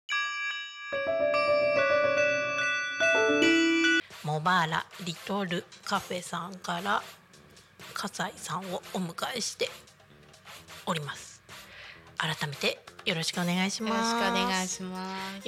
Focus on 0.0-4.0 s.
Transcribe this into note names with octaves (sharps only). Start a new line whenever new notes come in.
D6 G#6 D7 F#7
D6 G#6 D7 F#7
C#5 D6 G#6 D7 F#7
E5
D5
D5 D6 G#6 D7 F#7
D5
D5
C#5 F#6 B6 E7
D5
C#5
D5 F#6 B6 E7
F#6 B6 E7
E5 F#6 B6 E7
A4
D4
E4 F#6 B6 D7 F#7
F#6 B6 F#7